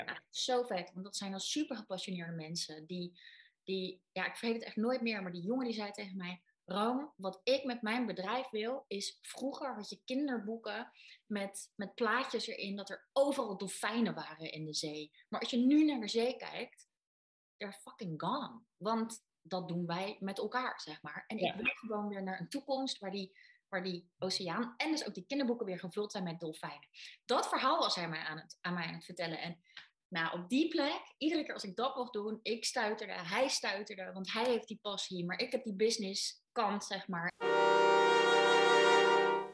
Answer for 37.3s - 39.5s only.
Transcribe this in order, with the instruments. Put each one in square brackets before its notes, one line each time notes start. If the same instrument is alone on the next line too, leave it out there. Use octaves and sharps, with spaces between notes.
[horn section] E3 G3 D4 F#4 G4 A#4